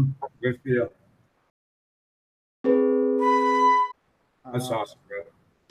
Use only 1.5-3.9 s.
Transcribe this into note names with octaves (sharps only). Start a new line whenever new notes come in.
C4 G#4 B4
B5